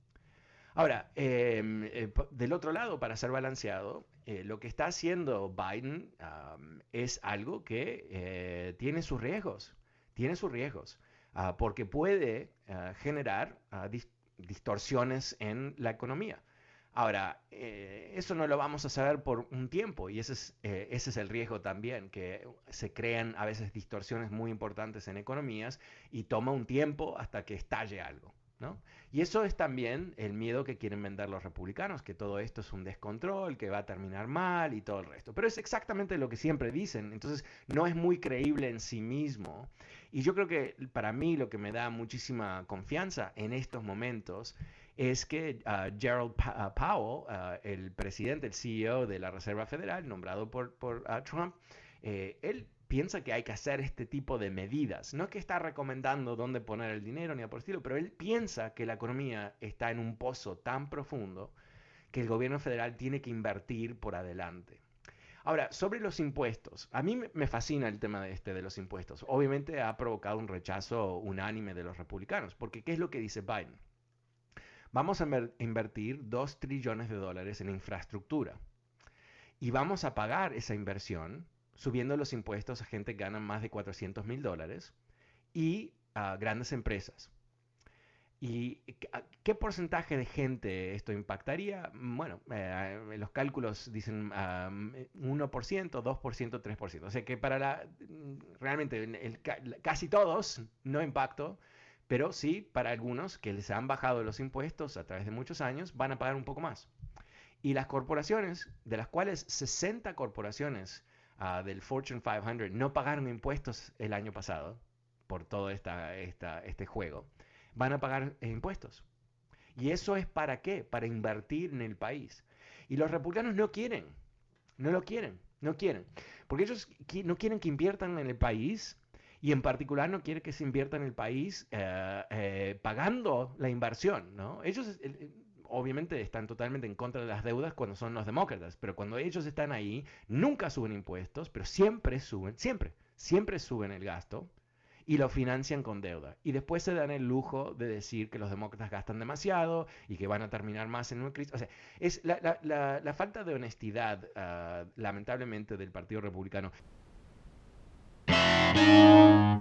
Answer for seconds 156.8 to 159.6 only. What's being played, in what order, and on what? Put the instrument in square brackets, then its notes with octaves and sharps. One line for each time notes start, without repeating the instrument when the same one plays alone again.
[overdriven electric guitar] F2 E5
[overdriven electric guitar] G#2 G#5 [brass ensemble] D4 D#4